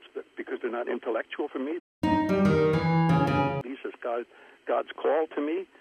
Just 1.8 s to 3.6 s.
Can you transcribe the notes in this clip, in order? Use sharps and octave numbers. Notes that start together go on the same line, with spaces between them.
D#4
G3
D#3
E3
C#3
C#3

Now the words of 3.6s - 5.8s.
These are God, God's call to me.